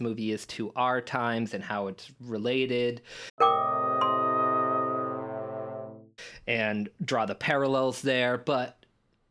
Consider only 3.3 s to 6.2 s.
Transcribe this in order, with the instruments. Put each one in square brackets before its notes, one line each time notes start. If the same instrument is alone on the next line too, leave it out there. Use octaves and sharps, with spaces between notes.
[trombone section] A2 C3 [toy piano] A#4 G5 D6 [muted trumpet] D#5
[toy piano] C6